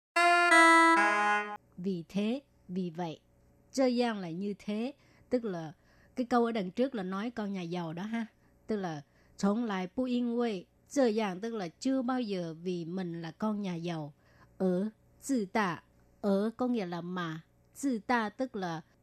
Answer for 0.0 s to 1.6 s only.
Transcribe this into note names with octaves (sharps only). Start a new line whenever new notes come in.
F4
E4
G#3